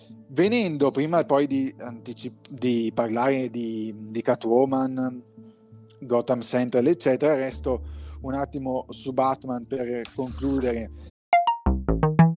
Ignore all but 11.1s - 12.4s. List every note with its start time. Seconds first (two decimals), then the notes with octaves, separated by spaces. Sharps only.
11.33 F5
11.47 A#5
11.66 C2
11.89 A1
12.03 D#3
12.19 E3